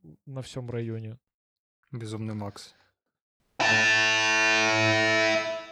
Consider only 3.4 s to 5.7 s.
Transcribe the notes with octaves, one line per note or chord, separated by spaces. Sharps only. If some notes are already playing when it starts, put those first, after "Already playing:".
E4 A4